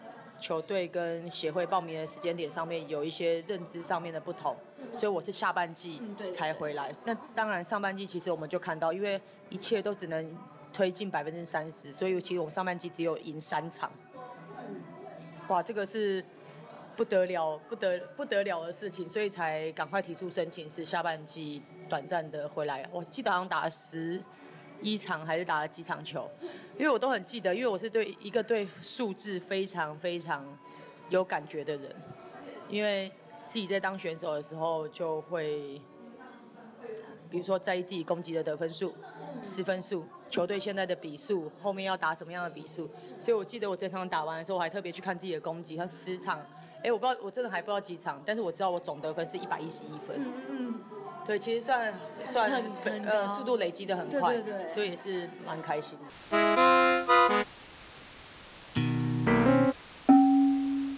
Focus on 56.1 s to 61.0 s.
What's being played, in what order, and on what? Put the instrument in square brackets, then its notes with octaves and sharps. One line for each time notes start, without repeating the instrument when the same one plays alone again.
[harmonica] G#3 E4
C4 F4
F4 B4 D#6
G#3 B3
[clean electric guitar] B2 D#3
[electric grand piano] B1 A#3 B6
C4 C#4
[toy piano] C#4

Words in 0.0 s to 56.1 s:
球队跟协会报名的时间点上面有一些认知上面的不同，所以我是下半季才回来。那当然，上半季其实我们就看到，因为一切都只能推进百分之三十，所以其实我们上半季只有赢三场。哇，这个是。不得了，不得不得了的事情，所以才赶快提出申请，是下半季短暂的回来。我记得好像打了十一场，还是打了几场球，因为我都很记得，因为我是对一个对数字非常非常有感觉的人，因为自己在当选手的时候就会，比如说在意自己攻击的得分数、失分数、球队现在的比数，后面要打什么样的比数，所以我记得我这场打完的时候，我还特别去看自己的攻击，他十场。哎，我不知道，我真的还不知道几场，但是我知道我总得分是一百一十一分。嗯。对，其实算算呃速度累积的很快，对对对，所以也是蛮开心的。